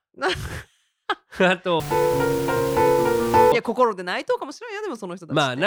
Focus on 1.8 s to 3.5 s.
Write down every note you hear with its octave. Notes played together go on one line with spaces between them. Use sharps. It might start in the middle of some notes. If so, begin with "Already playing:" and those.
Already playing: D3
F3 A4 B4
C#3
A#4
F3
A#4 C5
C#3
F3 A4 B4
A#2
A#4
A#2
A4 B4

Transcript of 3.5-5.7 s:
いや心で泣いとうかもしれんよでもその人たちまあってね。